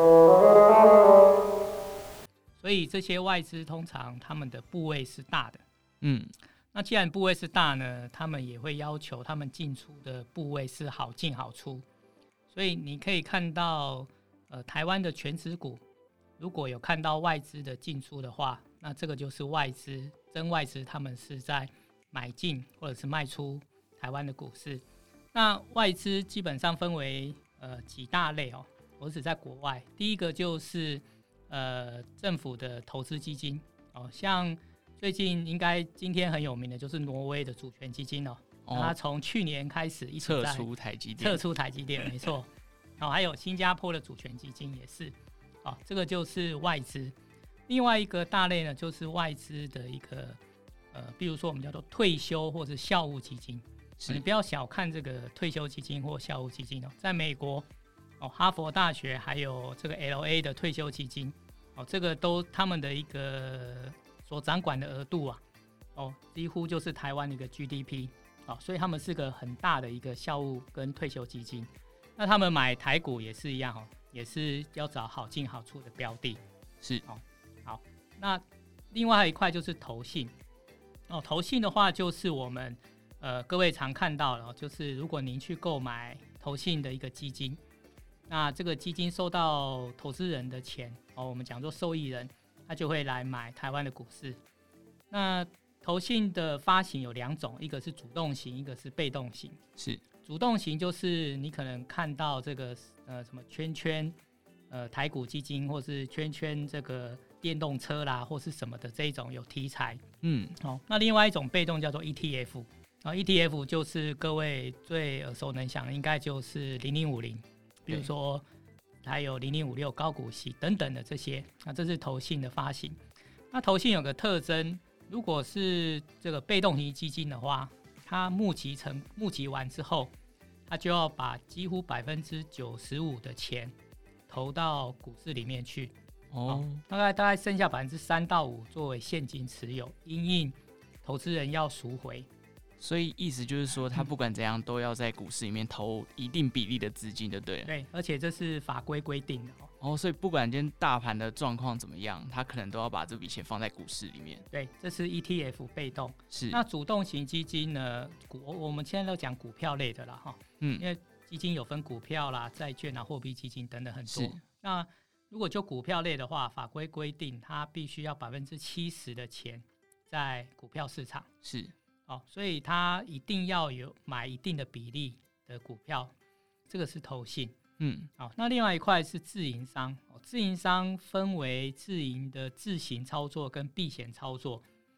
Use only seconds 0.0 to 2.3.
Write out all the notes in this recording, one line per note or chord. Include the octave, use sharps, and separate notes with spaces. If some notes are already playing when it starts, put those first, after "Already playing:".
Already playing: E3
F#3
G#3
G#3
A3
G#3
G3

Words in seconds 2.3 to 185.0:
所以这些外资通常他们的部位是大的，嗯，那既然部位是大呢，他们也会要求他们进出的部位是好进好出，所以你可以看到，呃，台湾的全职股如果有看到外资的进出的话，那这个就是外资真外资，他们是在买进或者是卖出台湾的股市。那外资基本上分为呃几大类哦，我只在国外，第一个就是呃政府的投资基金哦，像最近应该今天很有名的就是挪威的主权基金哦，哦。它从去年开始一直撤出台积电，撤出台积电没错，哦还有新加坡的主权基金也是，哦这个就是外资，另外一个大类呢就是外资的一个呃，比如说我们叫做退休或是校务基金。你不要小看这个退休基金或校务基金哦，在美国 哦，哈佛大学还有这个 LA 的退休基金。哦，这个都他们的一个所掌管的额度啊 哦，几乎就是台湾的一个 GDP 哦，所以他们是个很大的一个校务跟退休基金。那他们买台股也是一样哦，也是要找好进好出的标的。是哦，好，那另外还有一块就是投信哦，投信的话就是我们。呃，各位常看到了，就是如果您去购买投信的一个基金，那这个基金收到投资人的钱哦，我们讲做受益人，他就会来买台湾的股市。那投信的发行有两种，一个是主动型，一个是被动型。是主动型就是你可能看到这个呃什么圈圈呃台股基金，或是圈圈这个电动车啦，或是什么的这一种有题材。嗯，好，那另外一种被动叫做 ETF。然后 ETF 就是各位最耳熟能详的，应该就是零零五零，比如说还有零零五六高股息等等的这些。那这是投信的发行。那投信有个特征，如果是这个被动型基金的话，它募集成募集完之后，它就要把几乎百分之九十五的钱投到股市里面去。哦，大概大概剩下百分之三到五作为现金持有，因应投资人要赎回。所以意思就是说，他不管怎样都要在股市里面投一定比例的资金，对不对？对，而且这是法规规定的哦。哦，所以不管今天大盘的状况怎么样，他可能都要把这笔钱放在股市里面。对，这是 ETF 被动。是。那主动型基金呢？股我们现在都讲股票类的了哈。嗯。因为基金有分股票啦、债券啊、货币基金等等很多。是。那如果就股票类的话，法规规定它必须要百分之七十的钱在股票市场。是。哦，所以他一定要有买一定的比例的股票，这个是投信。嗯，好，那另外一块是自营商。哦，自营商分为自营的自行操作跟避险操作。